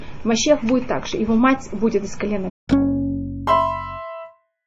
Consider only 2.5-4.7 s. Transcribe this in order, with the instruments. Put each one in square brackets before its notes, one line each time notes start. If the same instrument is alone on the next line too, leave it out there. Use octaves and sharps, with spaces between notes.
[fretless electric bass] F#1 A#2 C#4
[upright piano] E5 B5 C6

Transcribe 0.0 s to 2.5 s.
Машех будет так же. Его мать будет из колена